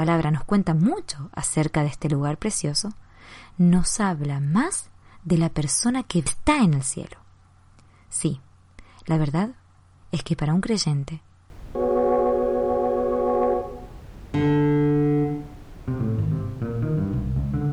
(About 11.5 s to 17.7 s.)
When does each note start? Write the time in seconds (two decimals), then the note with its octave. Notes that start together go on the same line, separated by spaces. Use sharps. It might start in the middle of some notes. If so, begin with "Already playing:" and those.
11.75 B3 F#4 G#4 C#5
14.34 D3
15.88 C3
16.00 A2
16.18 G#1
16.32 C3
16.62 A#2
16.82 D#3
16.97 G2
17.13 C2
17.36 C#2
17.54 D3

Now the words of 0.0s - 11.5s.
palabra nos cuenta mucho acerca de este lugar precioso, nos habla más de la persona que está en el cielo. Sí, la verdad es que para un creyente,